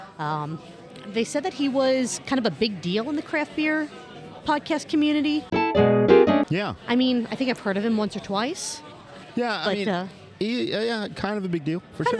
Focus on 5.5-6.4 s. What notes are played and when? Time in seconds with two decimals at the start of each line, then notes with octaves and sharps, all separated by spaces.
5.52 E4 A4 A5
5.75 B2 G#3 G#4 D5
6.08 C4 F4 G4 G#4 A#4 B4
6.27 A3 C#4 D4 D5 D#5